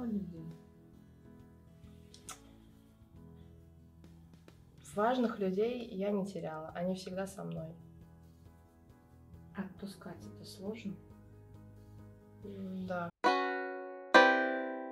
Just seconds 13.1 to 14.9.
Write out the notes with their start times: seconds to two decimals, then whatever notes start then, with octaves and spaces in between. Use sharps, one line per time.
13.24 C#4 F#4 B4
14.14 C4 E4 G4 B4 D5